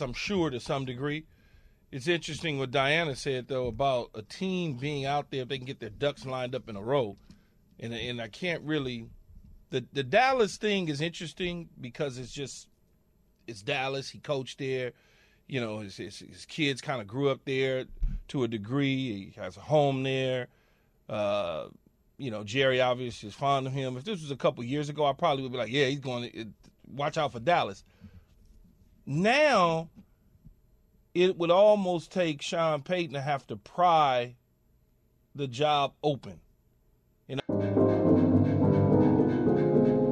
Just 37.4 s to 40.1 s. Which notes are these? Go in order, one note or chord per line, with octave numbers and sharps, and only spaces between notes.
G#2 G3 D4
G#1 G#2 F3 C4 G4
G1 F2 D#3
G#1 G2 D3
G#1 G2 D3 G3
C2 B2 G#3 B3 D#4
B2 B3 F4
F2 D3 G#3 C4 F4
B1 B2 G#3 C4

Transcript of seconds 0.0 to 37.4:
I'm sure, to some degree. It's interesting what Dianna said though about a team being out there if they can get their ducks lined up in a row, and and I can't really the the Dallas thing is interesting because it's just it's Dallas. He coached there. You know, his his, his kids kind of grew up there to a degree. He has a home there. Uh, you know, Jerry obviously is fond of him. If this was a couple years ago, I probably would be like, yeah, he's going to watch out for Dallas. Now, it would almost take Sean Payton to have to pry the job open. And